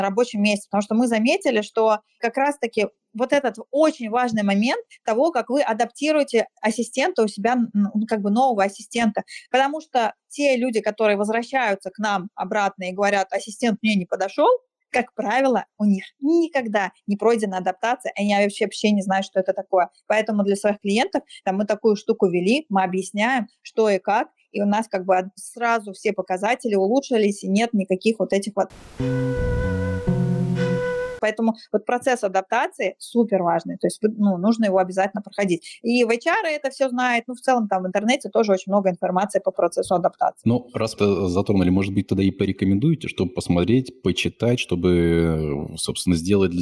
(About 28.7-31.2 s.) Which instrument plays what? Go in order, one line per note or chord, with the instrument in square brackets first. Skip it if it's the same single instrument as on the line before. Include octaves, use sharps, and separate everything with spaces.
[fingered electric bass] C3 [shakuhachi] B4
[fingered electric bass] D#1 A#1
F#2
C3 F3 F#3
[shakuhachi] B4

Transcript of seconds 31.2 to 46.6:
Поэтому вот процесс адаптации супер важный, то есть ну, нужно его обязательно проходить. И в HR это все знает, ну, в целом там в интернете тоже очень много информации по процессу адаптации. Ну, раз затронули, может быть, тогда и порекомендуете, чтобы посмотреть, почитать, чтобы, собственно, сделать для